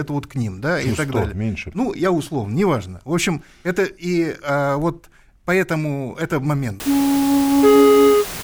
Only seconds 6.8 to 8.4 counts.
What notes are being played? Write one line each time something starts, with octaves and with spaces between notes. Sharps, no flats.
C#4
G#4